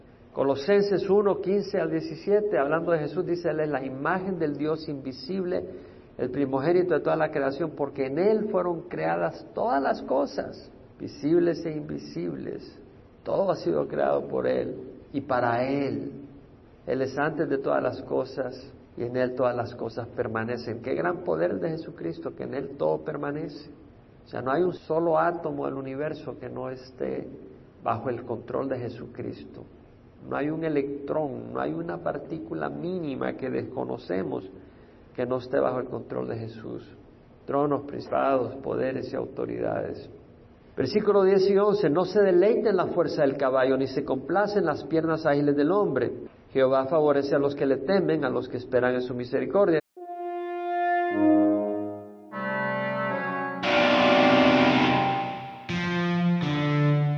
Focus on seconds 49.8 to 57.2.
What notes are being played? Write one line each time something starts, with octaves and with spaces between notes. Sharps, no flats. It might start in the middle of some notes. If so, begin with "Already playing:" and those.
F4
G#2 D#4
C3 G3 A3
F#3 C#4 C#5
B1 C3 F#4 D5 F5
F3
D3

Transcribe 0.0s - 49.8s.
Colosenses 1, 15 al 17, hablando de Jesús, dice, Él es la imagen del Dios invisible, el primogénito de toda la creación, porque en Él fueron creadas todas las cosas, visibles e invisibles. Todo ha sido creado por Él y para Él. Él es antes de todas las cosas y en Él todas las cosas permanecen. Qué gran poder de Jesucristo, que en Él todo permanece. O sea, no hay un solo átomo del universo que no esté bajo el control de Jesucristo. No hay un electrón, no hay una partícula mínima que desconocemos que no esté bajo el control de Jesús. Tronos, principados, poderes y autoridades. Versículo 10 y 11, no se deleite en la fuerza del caballo, ni se complace en las piernas ágiles del hombre. Jehová favorece a los que le temen, a los que esperan en su misericordia.